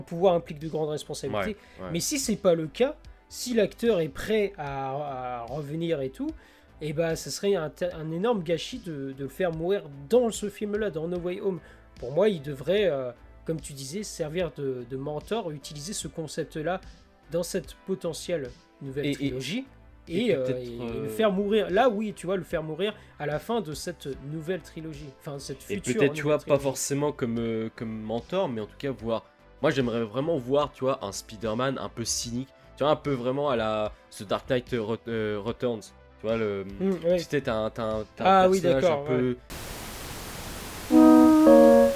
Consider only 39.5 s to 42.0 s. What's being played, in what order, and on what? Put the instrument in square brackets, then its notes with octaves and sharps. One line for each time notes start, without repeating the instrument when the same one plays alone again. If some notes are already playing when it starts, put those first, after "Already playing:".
[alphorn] B3 [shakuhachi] D#4
[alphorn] A#3 [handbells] C#5